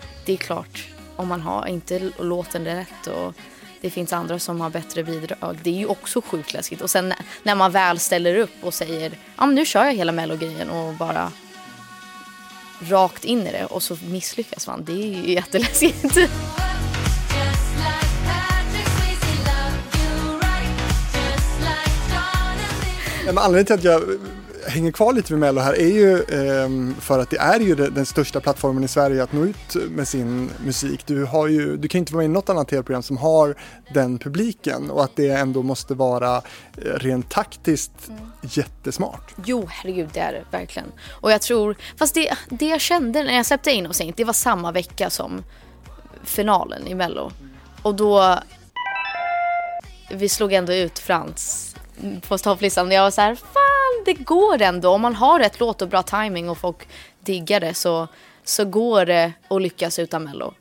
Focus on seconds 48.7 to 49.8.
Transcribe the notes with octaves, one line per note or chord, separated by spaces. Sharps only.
B5
G5
E6
A6
F5